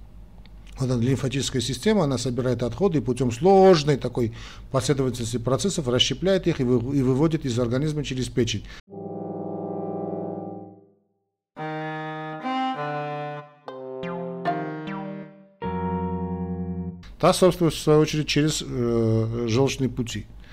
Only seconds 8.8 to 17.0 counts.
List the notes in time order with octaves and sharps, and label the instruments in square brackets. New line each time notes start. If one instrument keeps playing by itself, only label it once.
[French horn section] G#2 E3 F#3 G3 G4
[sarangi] D#3
C4
D3
[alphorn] C3 [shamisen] C5
[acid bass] F3
[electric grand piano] D#3 [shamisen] F4 G4 F5
[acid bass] G3
[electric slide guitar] F2 A#2 F#3 A#4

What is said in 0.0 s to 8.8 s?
Вот эта лимфатическая система, она собирает отходы и путем сложной такой последовательности процессов расщепляет их и, вы, и выводит из организма через печень.